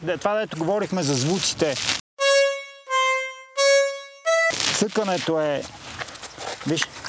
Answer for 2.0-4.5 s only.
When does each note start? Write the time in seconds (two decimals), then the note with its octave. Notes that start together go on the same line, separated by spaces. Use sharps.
2.20 C#5
2.89 C5
3.57 C#5
4.27 E5